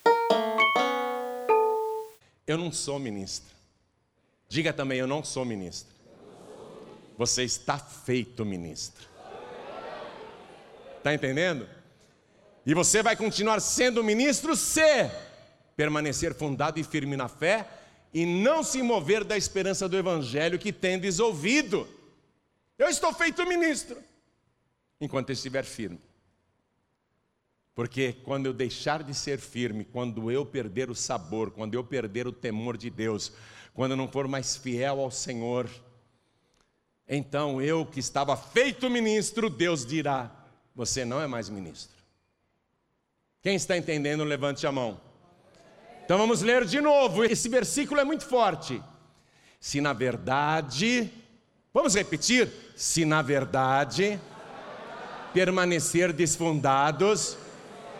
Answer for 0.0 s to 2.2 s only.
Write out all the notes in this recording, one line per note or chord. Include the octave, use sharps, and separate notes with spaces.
A#4
A3 A#3
C#6 C#7 G7
B3 C#4
A4 A5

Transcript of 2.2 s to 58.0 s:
eu não sou ministro. Diga também, eu não sou ministro. Você está feito ministro. Está entendendo? E você vai continuar sendo ministro se permanecer fundado e firme na fé e não se mover da esperança do evangelho que tendes ouvido. Eu estou feito ministro enquanto estiver firme. Porque quando eu deixar de ser firme, quando eu perder o sabor, quando eu perder o temor de Deus, quando eu não for mais fiel ao Senhor, então eu que estava feito ministro, Deus dirá: Você não é mais ministro. Quem está entendendo, levante a mão. Então vamos ler de novo, esse versículo é muito forte. Se na verdade, vamos repetir: se na verdade permanecer desfundados,